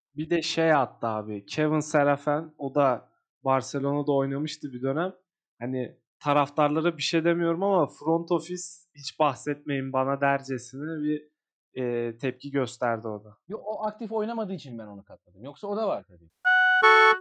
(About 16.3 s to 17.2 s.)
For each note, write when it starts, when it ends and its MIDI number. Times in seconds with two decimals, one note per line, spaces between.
16.46 16.79 78
16.83 17.13 66
16.83 17.11 69
16.83 17.11 85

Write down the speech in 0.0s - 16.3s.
Bir de şey attı abi. Kevin Serafen o da Barcelona'da oynamıştı bir dönem. Hani taraftarlara bir şey demiyorum ama front office hiç bahsetmeyin bana dercesine bir e, tepki gösterdi o da. Yo, o aktif oynamadığı için ben onu katladım. Yoksa o da var tabii.